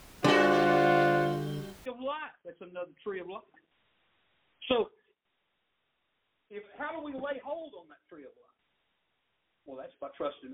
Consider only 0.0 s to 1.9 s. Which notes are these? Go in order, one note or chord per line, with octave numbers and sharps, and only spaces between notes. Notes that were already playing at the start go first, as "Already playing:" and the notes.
D3 G3 F4 F#4 C5 D5 F#5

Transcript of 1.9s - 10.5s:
of life? That's another tree of life. So, if how do we lay hold on that tree of life? Well, that's by trusting